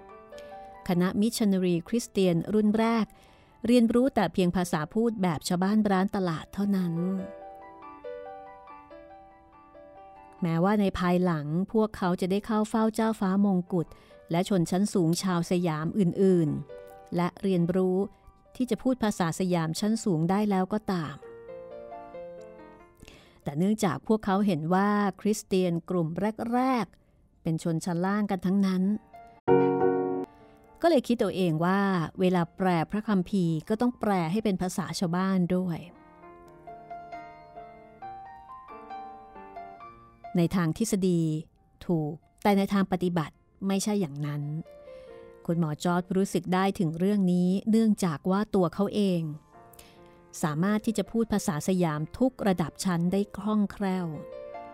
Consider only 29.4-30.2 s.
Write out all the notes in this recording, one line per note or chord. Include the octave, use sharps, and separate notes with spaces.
C#3 F#3 F#4 A#4
F#4 A#4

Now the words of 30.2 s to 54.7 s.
ก็เลยคิดตัวเองว่าเวลาแปลพระคัมภีร์ก็ต้องแปลให้เป็นภาษาชาวบ้านด้วยในทางทฤษฎีถูก แต่ในทางปฏิบัติไม่ใช่อย่างนั้นคุณหมอจอร์ดรู้สึกได้ถึงเรื่องนี้เนื่องจากว่าตัวเขาเองสามารถที่จะพูดภาษาสยามทุกระดับชั้นได้คล่องแคล่ว